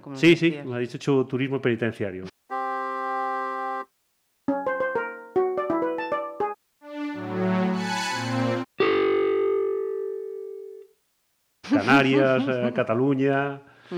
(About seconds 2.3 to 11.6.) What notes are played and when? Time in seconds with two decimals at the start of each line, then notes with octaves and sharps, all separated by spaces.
2.50 C4 G4
4.48 C#4
4.67 C5
4.80 C5
4.95 A#4
5.36 F#4
5.58 D5
5.70 E4
5.82 B4
5.98 A5
6.12 D5
6.40 G#4
6.81 D4
7.13 A2 F#3
7.71 G#5 A5 B5 F#6 C#7
8.08 A#2 C4
8.80 G4 A4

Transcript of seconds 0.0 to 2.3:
Como Sí, sí, me habéis hecho turismo penitenciario.